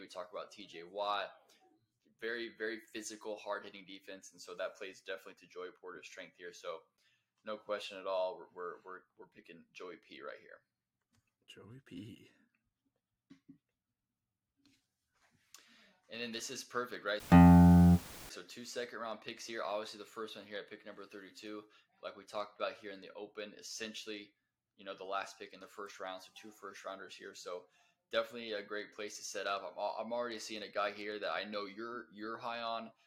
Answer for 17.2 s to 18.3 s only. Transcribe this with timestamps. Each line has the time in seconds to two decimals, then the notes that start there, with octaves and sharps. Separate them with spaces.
17.32 F2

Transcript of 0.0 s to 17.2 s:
We talked about T.J. Watt. very, very physical, hard hitting defense, and so that plays definitely to Joey Porter's strength here. So, no question at all, we're we're we're, we're picking Joey P right here. Joey P. And then this is perfect, right?